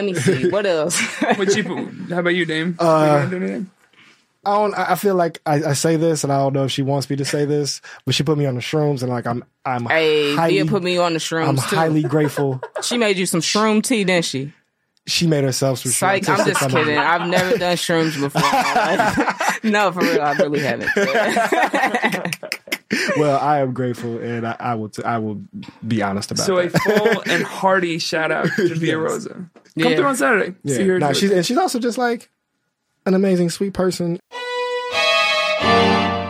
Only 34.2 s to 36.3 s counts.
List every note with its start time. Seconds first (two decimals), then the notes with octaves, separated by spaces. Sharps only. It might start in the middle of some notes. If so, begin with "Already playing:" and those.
34.33 B4
34.93 D#5 E5 G#5 C#6 D#6
35.61 F#2 A#2 A3 D4 G4 D5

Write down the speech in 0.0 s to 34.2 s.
me see. What else? What you how about you, Dame? Uh, You gonna do anything? I don't. I I feel like I, I say this, and I don't know if she wants me to say this, but she put me on the shrooms, and like I'm, I'm hey, highly, Via put me on the shrooms I'm too. highly grateful. she made you some shroom tea, didn't she? She made herself some. Psych, shrooms. I'm just Some of kidding. I've never done shrooms before. in my life. no, for real, I really haven't. Well, I am grateful, and I, I will. T- I will be honest about it. So a full and hearty shout out to Via Rosa. Come Yeah. through on Saturday. yeah. See her. Nah, she's and she's also just like an amazing, sweet person